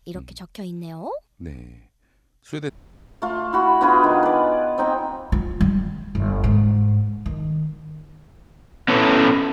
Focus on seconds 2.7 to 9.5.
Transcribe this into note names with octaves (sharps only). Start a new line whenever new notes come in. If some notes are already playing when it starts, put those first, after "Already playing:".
A3 F4
E4 F#4 B5
B3 D4 F4 G#4
D#3
B4 D5
C4 D#4 G5
F4
G3
G1
G#2
D#3
B3 C#4 E4 A4 B4